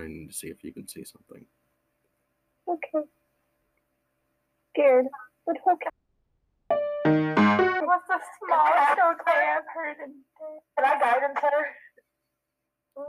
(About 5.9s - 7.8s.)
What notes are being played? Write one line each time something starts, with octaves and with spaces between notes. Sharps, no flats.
D5
D#3
G#2
F#4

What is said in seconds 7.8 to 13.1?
It was the smallest okay I've heard in days. Can I guidance her?